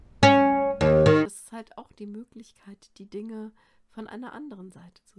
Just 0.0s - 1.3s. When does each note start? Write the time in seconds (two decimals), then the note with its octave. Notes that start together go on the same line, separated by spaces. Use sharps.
0.23 C#4
0.81 D#2
1.06 D#3